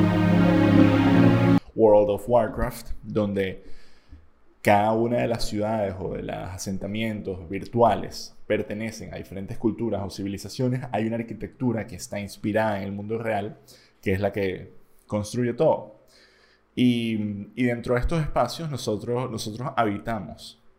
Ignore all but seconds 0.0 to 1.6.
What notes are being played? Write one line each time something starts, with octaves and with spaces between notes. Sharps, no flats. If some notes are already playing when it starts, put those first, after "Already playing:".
Already playing: G#2 F3 D#4
C#4
C4
A#2 F3 C#4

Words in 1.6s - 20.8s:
World of Warcraft, donde cada una de las ciudades o de los asentamientos virtuales pertenecen a diferentes culturas o civilizaciones, hay una arquitectura que está inspirada en el mundo real, que es la que construye todo. Y, y dentro de estos espacios nosotros, nosotros habitamos,